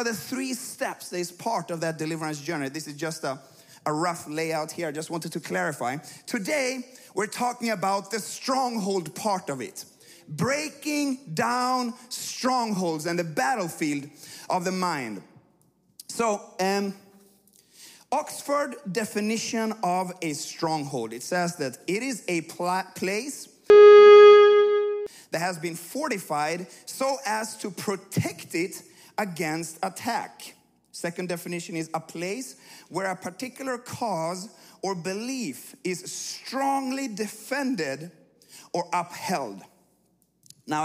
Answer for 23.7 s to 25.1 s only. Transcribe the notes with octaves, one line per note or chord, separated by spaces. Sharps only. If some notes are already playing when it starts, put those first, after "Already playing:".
Already playing: G#4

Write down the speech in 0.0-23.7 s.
the three steps that is part of that deliverance journey. This is just a, a rough layout here. I just wanted to clarify. Today, we're talking about the stronghold part of it breaking down strongholds and the battlefield of the mind. So, um, Oxford definition of a stronghold it says that it is a pl- place